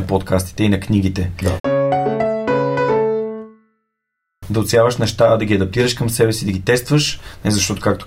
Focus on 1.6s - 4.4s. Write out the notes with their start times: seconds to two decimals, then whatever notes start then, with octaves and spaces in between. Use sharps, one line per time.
1.64 C#3 C#5
1.92 F#5
2.06 A3
2.20 E5
2.47 C#3 B4
2.77 B4
2.88 A3 A4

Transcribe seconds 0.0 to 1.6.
подкастите и на книгите? Да.